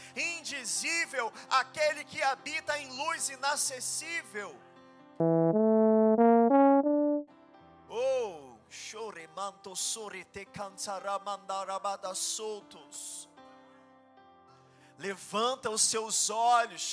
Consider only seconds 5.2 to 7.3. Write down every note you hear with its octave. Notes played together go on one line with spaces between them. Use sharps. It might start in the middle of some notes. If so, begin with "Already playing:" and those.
Already playing: E3
A3
A#3
C#4
D4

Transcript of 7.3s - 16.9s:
Oh, chore manto sore te cansará mandarabada soltos Levanta os seus olhos,